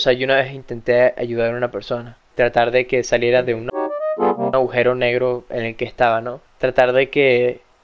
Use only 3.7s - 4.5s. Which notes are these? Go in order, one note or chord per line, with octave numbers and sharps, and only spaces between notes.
D#4 F#4 G4 C#5
D5
D#5
G3 B3 F4 G#4 A4
C3 G3 A#3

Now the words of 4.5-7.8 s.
agujero negro en el que estaba, ¿no? Tratar de que